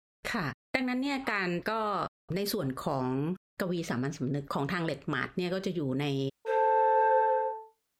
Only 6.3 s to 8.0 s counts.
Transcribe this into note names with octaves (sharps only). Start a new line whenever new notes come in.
A4 C5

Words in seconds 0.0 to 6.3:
ค่ะดังนั้นเนี่ยการก็ในส่วนของกวีสามัญสำนึกของทางเลดมาร์ทเนี่ยก็จะอยู่ใน